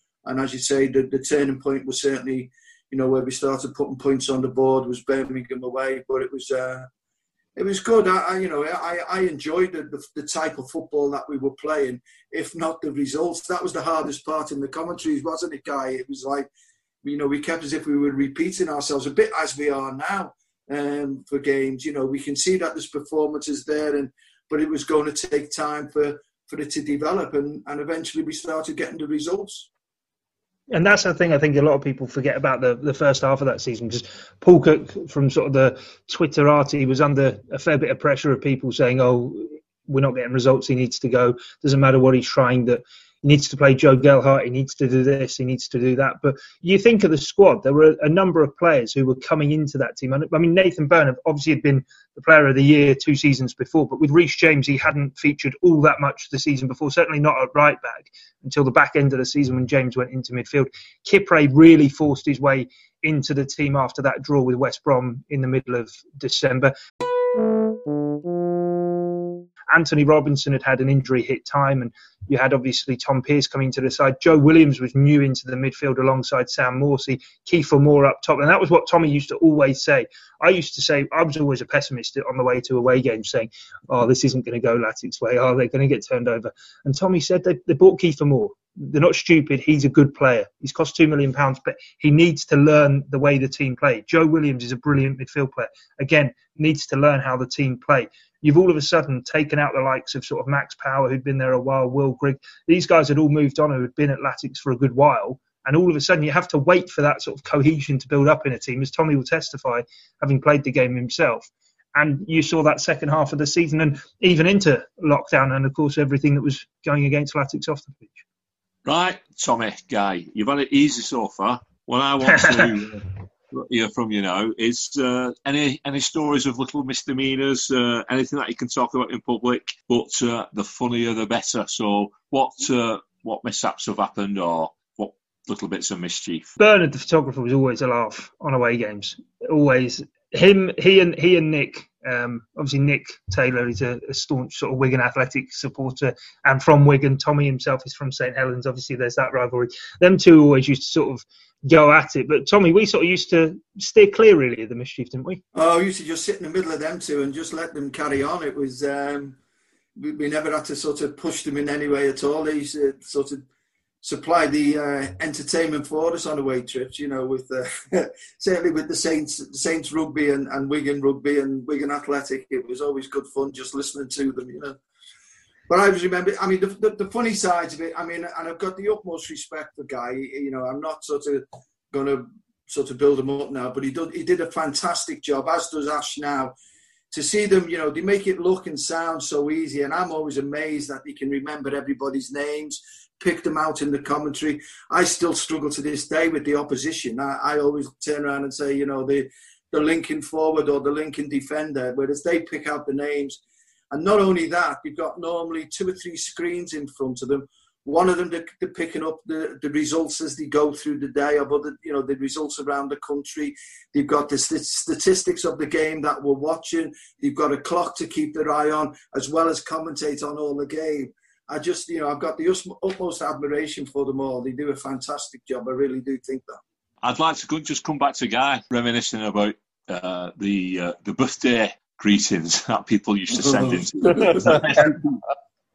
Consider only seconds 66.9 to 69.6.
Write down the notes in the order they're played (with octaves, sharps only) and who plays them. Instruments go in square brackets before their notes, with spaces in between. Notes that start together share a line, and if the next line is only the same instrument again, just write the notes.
[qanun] B4
[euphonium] A3
D3
F3